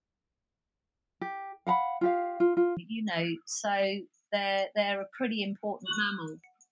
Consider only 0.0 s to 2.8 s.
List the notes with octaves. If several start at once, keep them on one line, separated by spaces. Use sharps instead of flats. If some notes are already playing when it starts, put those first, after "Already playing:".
G4
F5 F#5 A#5 B5
F4 G4 F5
F4
F4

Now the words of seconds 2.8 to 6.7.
You know, so they're they're a pretty important mammal,